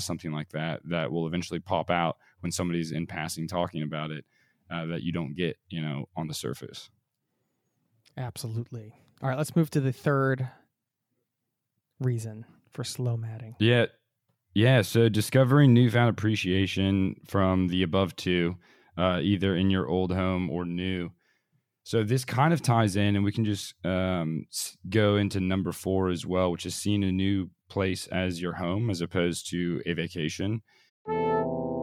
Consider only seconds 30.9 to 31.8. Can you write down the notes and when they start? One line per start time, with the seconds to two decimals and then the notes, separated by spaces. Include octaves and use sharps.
31.07 E2 C3 E3 A4